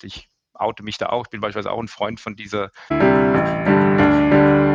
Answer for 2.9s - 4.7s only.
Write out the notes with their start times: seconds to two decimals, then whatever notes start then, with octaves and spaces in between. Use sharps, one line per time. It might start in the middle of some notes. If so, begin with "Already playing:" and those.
Already playing: D2 E4
3.00 C3 G3
3.34 A1
3.66 G2 D3 G3
3.98 D2 D4
4.31 D3 G3